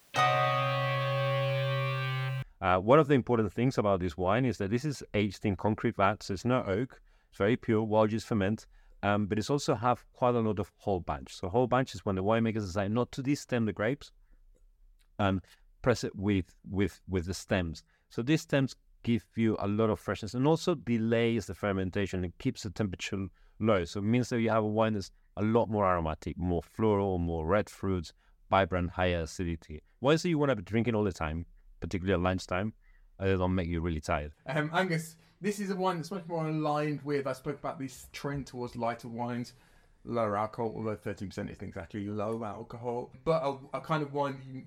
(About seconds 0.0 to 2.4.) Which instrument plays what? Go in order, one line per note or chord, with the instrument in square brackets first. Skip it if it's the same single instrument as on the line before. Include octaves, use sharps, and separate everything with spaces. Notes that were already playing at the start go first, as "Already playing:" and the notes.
[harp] C3 [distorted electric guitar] G4 C5 [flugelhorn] C#5 [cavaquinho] D#5 F#5 D#6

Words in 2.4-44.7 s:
Uh, one of the important things about this wine is that this is aged in concrete vats. It's not oak. It's very pure, wild yeast ferment. Um, but it's also have quite a lot of whole bunch. So whole bunch is when the winemakers decide not to destem the grapes and press it with with with the stems. So these stems give you a lot of freshness and also delays the fermentation and keeps the temperature low. So it means that you have a wine that's a lot more aromatic, more floral, more red fruits, vibrant, higher acidity. Why is it you want to be drinking all the time, particularly at lunchtime? It don't make you really tired. Um, Angus, this is a wine that's much more aligned with. I spoke about this trend towards lighter wines, lower alcohol, although 13% isn't exactly low alcohol, but a, a kind of wine you,